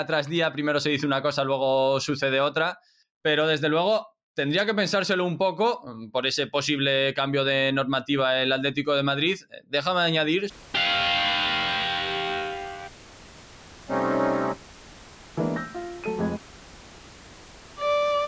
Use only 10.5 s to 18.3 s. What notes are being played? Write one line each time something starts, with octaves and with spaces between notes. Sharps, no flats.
G4 F5
C3 G3 A3 C4 C#4 D#4
E3 G#3 A#3 B3 D4
E6 G6 A#6
F4
F#3 A4 D#7
F1 F2 G#3 G#6
D5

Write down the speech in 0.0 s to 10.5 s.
tras día. Primero se dice una cosa, luego sucede otra, pero desde luego tendría que pensárselo un poco por ese posible cambio de normativa el Atlético de Madrid. Déjame añadir